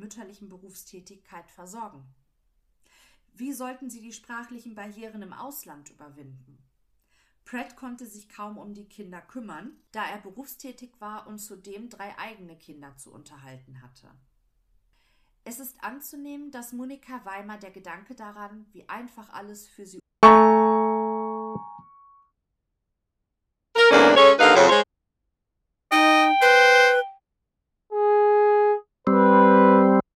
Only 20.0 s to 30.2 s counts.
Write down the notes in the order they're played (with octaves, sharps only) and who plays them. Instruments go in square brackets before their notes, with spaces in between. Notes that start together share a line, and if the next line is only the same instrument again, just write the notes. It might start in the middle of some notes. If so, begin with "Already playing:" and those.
[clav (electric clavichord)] A3 [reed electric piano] G#5 A#5 [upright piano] C#6
[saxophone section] A#4
E2 G#2 D3 A#3 C#4 D4
G#3 C#4 A4 C#5
D#2 D3 A#3 D#4 B4 F5
F2 C#3 F#3
G#3 C5 C#5
[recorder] D#4 [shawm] D#5 [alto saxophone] G5
[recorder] B4 [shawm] C5
[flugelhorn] G#4
[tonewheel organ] G3 C4 [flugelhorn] B4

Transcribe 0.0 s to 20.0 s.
mütterlichen Berufstätigkeit versorgen? Wie sollten sie die sprachlichen Barrieren im Ausland überwinden? Pratt konnte sich kaum um die Kinder kümmern, da er berufstätig war und zudem drei eigene Kinder zu unterhalten hatte. Es ist anzunehmen, dass Monika Weimar der Gedanke daran, wie einfach alles für sie